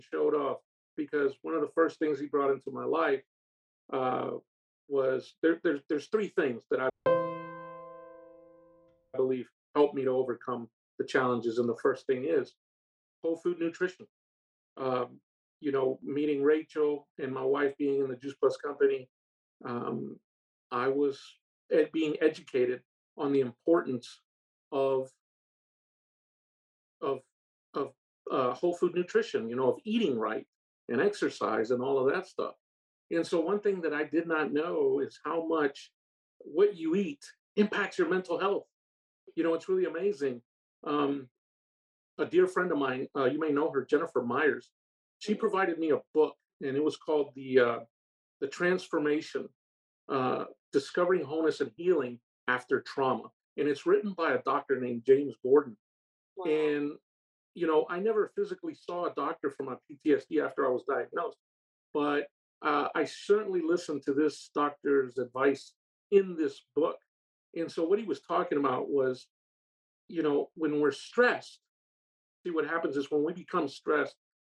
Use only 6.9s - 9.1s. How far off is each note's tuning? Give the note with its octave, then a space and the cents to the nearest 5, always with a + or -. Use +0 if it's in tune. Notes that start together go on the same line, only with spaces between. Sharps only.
E3 +0 C5 -15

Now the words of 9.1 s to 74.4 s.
believe helped me to overcome the challenges, and the first thing is whole food nutrition. Um, you know, meeting Rachel and my wife being in the Juice Plus company, um, I was ed- being educated on the importance of of of uh, whole food nutrition, you know, of eating right and exercise and all of that stuff. And so one thing that I did not know is how much what you eat impacts your mental health. You know, it's really amazing. Um, a dear friend of mine, uh, you may know her, Jennifer Myers. She provided me a book, and it was called the uh, the Transformation: uh, Discovering Wholeness and Healing After Trauma, and it's written by a doctor named James Gordon. wow. And you know, I never physically saw a doctor for my PTSD after I was diagnosed, but uh, I certainly listened to this doctor's advice in this book. And so, what he was talking about was, you know, when we're stressed, see what happens is when we become stressed,